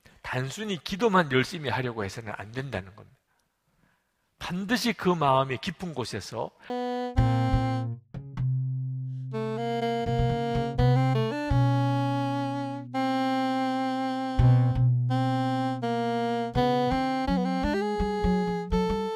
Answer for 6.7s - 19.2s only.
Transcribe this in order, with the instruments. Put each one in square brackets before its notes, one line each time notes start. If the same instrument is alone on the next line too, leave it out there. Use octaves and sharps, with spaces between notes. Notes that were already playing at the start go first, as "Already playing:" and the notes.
Already playing: [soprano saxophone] B3
[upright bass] A#2 [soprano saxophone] C4
[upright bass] A#2
C#3
C3
[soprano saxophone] A3
A#3
A#3
[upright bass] C3 [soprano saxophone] A#3
[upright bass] C3
C#3
C#3
[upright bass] C3 [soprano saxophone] B3
[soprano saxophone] C4
A3
D4
[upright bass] B2 [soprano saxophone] C#4
[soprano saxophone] C4
[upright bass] B2
B2
[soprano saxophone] C4
A#3
[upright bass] C#3 [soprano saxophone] B3
[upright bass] D3 [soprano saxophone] C4
[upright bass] F#3 [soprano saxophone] C#4
[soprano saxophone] B3
C4
[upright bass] G#3 [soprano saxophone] D4
[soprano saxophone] G4
G#4
[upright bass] G3
F#3
F3
[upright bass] F#3 [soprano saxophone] A4
[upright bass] G3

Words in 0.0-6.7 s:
단순히 기도만 열심히 하려고 해서는 안 된다는 겁니다. 반드시 그 마음의 깊은 곳에서